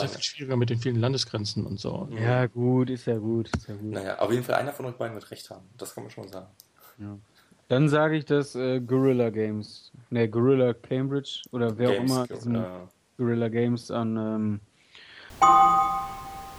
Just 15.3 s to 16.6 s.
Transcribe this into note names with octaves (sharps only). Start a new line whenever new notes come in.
G5 C6 D#6